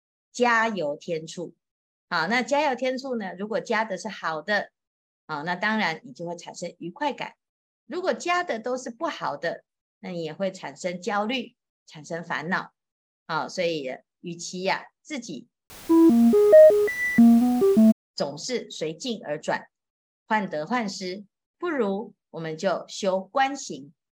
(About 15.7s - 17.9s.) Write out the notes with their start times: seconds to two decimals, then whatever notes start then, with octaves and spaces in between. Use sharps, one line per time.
15.89 E4
16.09 A#3
16.33 G#4
16.53 D#5
16.70 G#4
16.88 B6
17.18 A#3
17.41 B3
17.61 G4
17.77 A3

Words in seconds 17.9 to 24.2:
总是随境而转，患得患失，不如我们就修观行。